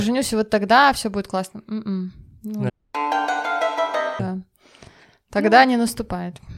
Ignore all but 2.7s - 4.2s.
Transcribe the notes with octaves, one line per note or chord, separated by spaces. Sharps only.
D3
A#3 G5
D3 F#5
D3 F5
D3 E5
G3 E5
C3 D#5